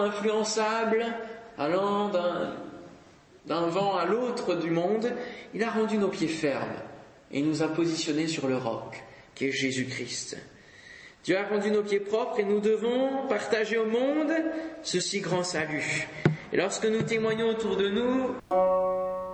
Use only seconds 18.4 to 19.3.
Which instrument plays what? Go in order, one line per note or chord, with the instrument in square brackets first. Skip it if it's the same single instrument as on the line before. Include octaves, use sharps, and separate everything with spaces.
[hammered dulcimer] F#3 F#4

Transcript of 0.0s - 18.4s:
influençables, allant d'un vent à l'autre du monde, il a rendu nos pieds fermes et nous a positionnés sur le roc, qui est Jésus-Christ. Dieu a rendu nos pieds propres et nous devons partager au monde ce si grand salut. Et lorsque nous témoignons autour de nous,